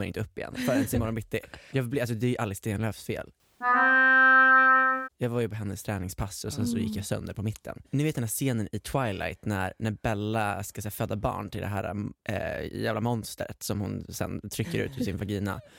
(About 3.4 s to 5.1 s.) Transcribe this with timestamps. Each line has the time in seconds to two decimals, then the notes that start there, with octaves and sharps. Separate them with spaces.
3.62 B3
3.74 C4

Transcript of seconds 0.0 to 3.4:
inte upp igen förrän imorgon bitti. Jag blir, alltså det är Alice Stenlöfs fel.